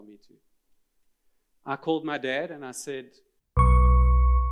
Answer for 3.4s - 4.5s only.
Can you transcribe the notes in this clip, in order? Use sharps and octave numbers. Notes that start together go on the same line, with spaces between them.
B1 C#6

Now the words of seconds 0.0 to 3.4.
me to. I called my dad and I said,